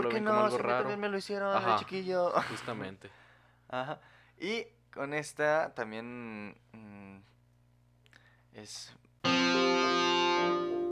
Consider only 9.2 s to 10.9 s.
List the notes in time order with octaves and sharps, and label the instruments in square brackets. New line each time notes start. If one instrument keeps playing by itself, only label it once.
[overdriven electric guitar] F3 [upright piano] C4
[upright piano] G4
F4
D4
F4
F4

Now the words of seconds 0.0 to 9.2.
lo ven como no? algo Si raro. también me lo hicieron, de Ajá. chiquillo. Justamente. Ajá. Y con esta también mm, es